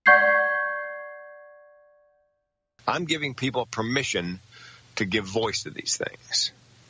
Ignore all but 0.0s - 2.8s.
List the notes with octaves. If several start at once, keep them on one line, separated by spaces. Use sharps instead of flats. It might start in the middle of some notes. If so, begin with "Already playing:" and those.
D5 F#5 C#6 G6 G#6 C7